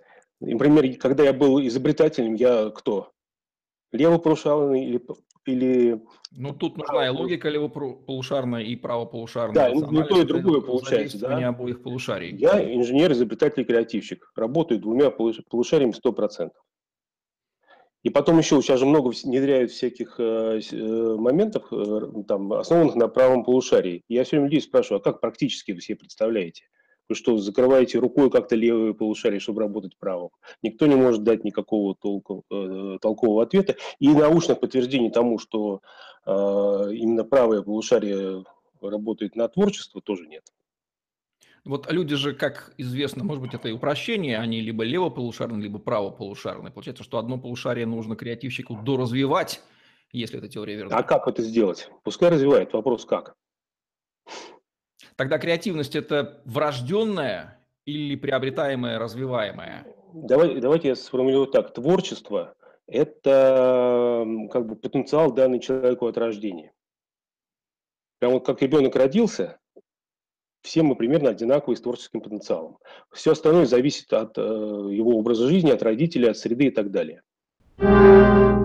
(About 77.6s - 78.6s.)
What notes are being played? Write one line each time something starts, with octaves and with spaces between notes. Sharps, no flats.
B1 G#3 G4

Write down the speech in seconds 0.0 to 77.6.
Например, когда я был изобретателем, я кто? Левополушарный или, или... Ну, тут нужна и логика левополушарная и правополушарная. Да, ну, то и другое получается, да? обоих полушарий. Я инженер, изобретатель, креативщик. Работаю двумя полушариями 100%. И потом еще, сейчас же много внедряют всяких э, э моментов, э, там, основанных на правом полушарии. Я все время людей спрашиваю, а как практически вы себе представляете? Вы что, закрываете рукой как-то левое полушарие, чтобы работать правым? Никто не может дать никакого толку, э, толкового ответа. И научных подтверждений тому, что э, именно правое полушарие работает на творчество, тоже нет. Вот люди же, как известно, может быть, это и упрощение, они либо левополушарные, либо правополушарные. Получается, что одно полушарие нужно креативщику доразвивать, если эта теория верна. А как это сделать? Пускай развивает. Вопрос как? Тогда креативность– это врожденная или приобретаемая, развиваемая? Давай, давайте я сформулирую так. Творчество– это как бы потенциал, данный человеку от рождения. Прямо вот как ребенок родился, все мы примерно одинаковые с творческим потенциалом. Все остальное зависит от э, его образа жизни, от родителей, от среды и так далее.